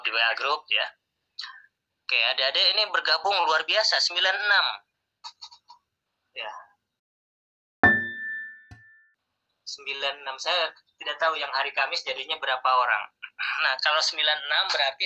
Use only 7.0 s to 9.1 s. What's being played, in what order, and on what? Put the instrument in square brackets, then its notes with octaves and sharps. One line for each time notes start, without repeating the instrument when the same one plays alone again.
[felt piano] A6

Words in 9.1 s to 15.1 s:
96 saya tidak tahu yang hari Kamis jadinya berapa orang. Nah, kalau 96 berarti